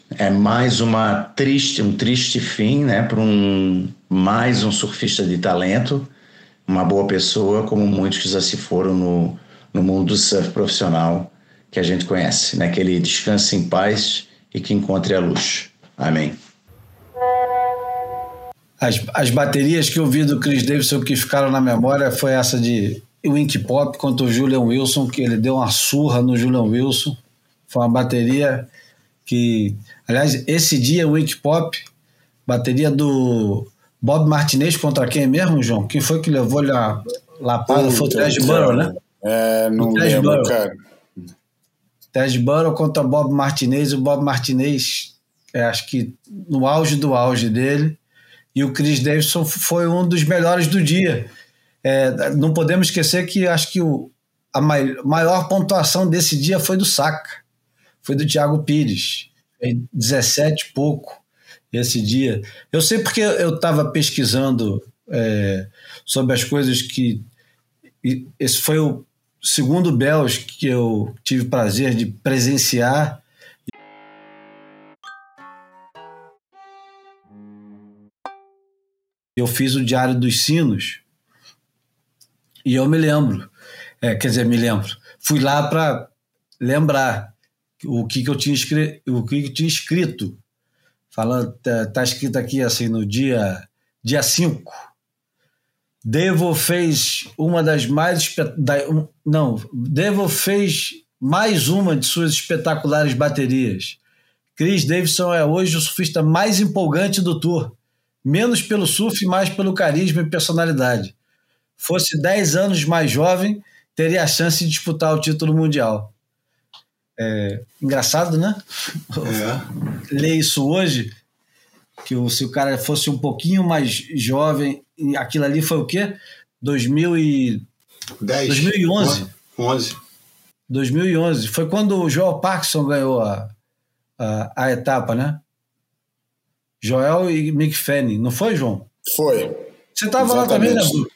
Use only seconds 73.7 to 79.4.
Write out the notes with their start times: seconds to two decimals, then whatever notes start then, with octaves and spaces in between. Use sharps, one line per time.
73.75 D#3 G#4
75.04 G5 D6 D#6 G6
75.38 F#3 C#4 A5 A6
75.73 A#5
75.95 E3 E4 G#4 B4 G5 A#5 C#6
76.57 G4
77.25 G#2
78.25 G4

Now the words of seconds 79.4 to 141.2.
eu fiz o Diário dos Sinos. E eu me lembro, é, quer dizer, me lembro, fui lá para lembrar o que, que eu tinha escrito, o que, que eu tinha escrito. Falando, tá, tá escrito aqui assim no dia dia 5. Devo fez uma das mais da, um, não, Devo fez mais uma de suas espetaculares baterias. Chris Davidson é hoje o surfista mais empolgante do tour, menos pelo surf mais pelo carisma e personalidade. Fosse 10 anos mais jovem, teria a chance de disputar o título mundial. É, engraçado, né? É. Ler isso hoje, que o, se o cara fosse um pouquinho mais jovem, aquilo ali foi o quê? 2010. 2011. 11. 2011. Foi quando o Joel Parkinson ganhou a, a, a etapa, né? Joel e Mick Fanning, não foi, João? Foi. Você estava lá também, né?